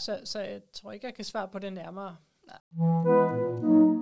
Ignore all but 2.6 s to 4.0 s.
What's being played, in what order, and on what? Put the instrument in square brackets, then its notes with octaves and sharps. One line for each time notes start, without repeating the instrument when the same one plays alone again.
[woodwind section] E3
G#3 B3 E4 B4
A#2
F#3 A#3 D#4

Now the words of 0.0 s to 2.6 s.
Så, så jeg tror ikke, jeg kan svare på det nærmere, Nej.